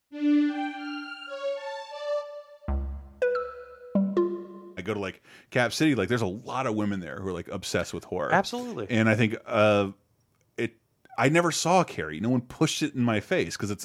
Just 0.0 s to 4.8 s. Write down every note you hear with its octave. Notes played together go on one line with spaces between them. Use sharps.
D4
G5
F6
C#5
A5
D5
C#2
B4
E6
G3
F4